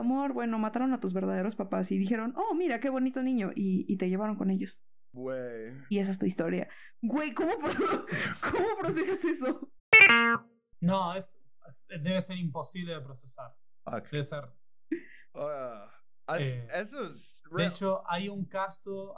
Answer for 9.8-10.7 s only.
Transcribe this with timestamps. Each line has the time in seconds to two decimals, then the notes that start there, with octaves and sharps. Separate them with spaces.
9.93 A4
10.01 G4
10.09 A#3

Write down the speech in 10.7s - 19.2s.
No, es- debe ser imposible de procesar. Fuck. Debe ser. Ah, Eh, eso es De hecho, hay un caso,